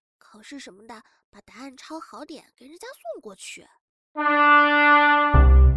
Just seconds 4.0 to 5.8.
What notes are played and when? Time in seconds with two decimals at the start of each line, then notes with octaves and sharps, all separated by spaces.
4.18 D4
5.34 C2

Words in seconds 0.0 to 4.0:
考试什么的，把答案抄好点，给人家送过去。